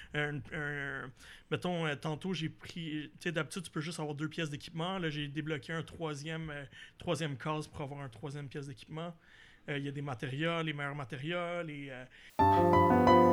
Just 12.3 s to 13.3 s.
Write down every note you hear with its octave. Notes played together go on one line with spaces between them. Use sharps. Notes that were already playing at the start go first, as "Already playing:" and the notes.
G2 A5
F3
G2 B5
B3
F3 B5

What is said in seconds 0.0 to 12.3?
un- mettons, euh, tantôt j'ai pris. Tu sais, d'habitude, tu peux juste avoir deux pièces d'équipement. Là, j'ai débloqué un troisième, euh, troisième case pour avoir un troisième pièce d'équipement. Euh, Il y a des matériaux, les meilleurs matériaux, les, euh,